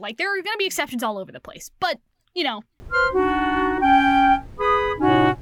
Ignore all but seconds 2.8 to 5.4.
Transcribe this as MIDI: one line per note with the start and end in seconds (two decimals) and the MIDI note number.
2.92 3.08 71
2.92 3.08 72
2.92 3.08 84
2.92 3.08 89
3.13 3.77 62
3.13 3.77 63
3.13 3.77 66
3.81 4.35 61
3.81 4.35 79
4.59 4.92 68
4.59 4.92 71
4.59 4.92 83
4.59 4.92 87
5.00 5.30 45
5.00 5.30 48
5.00 5.30 61
5.00 5.30 63
5.00 5.30 66